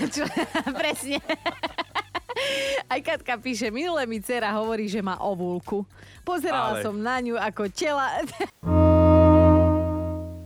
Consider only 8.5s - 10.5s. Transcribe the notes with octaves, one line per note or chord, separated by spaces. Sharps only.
F2 D#4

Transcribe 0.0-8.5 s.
Čo, presne. Aj Katka píše, minule mi dcera hovorí, že má ovúlku. Pozerala Ale- som na ňu ako tela...